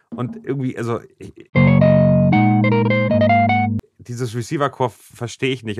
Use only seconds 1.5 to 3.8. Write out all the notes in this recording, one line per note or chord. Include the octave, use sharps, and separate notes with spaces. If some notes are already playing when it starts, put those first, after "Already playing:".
F#2 C#3 F#3 A#3 C5
C#5
D#5
A#2 G#3 D#4 F#5
C5
A#4
A#4
C5
G#2 D#3 A#3 D#5
D#5
F5
F#5